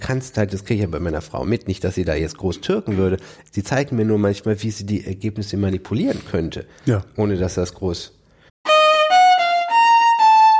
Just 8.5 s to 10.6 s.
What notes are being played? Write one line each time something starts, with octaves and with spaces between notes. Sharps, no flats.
D#5
F#5
F5
A#5
A5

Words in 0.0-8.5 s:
kannst halt, das kriege ich ja bei meiner Frau mit, nicht, dass sie da jetzt groß türken würde. Sie zeigt mir nur manchmal, wie sie die Ergebnisse manipulieren könnte. Ja. Ohne dass das groß